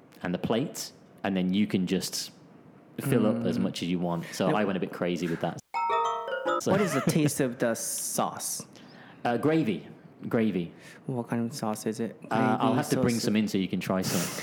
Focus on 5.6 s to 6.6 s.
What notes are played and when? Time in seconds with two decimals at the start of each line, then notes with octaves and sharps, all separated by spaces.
5.74 G5 A#5 E6
5.90 G#4 A#4 E5 A#5 D#6
6.04 F5 C#6 E6
6.28 C5 C#5
6.45 D4 F4 C5 D5 D#6 E6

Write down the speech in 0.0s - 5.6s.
and the plate, and then you can just fill up as much as you want. So I went a bit crazy with that.